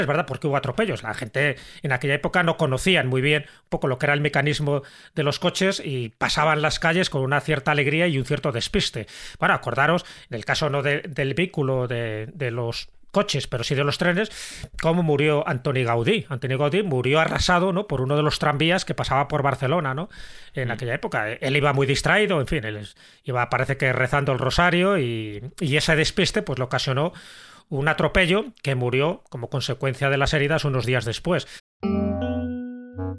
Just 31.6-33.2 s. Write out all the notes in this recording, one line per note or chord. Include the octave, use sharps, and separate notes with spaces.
F2 G3 A3 G4
B3
F#2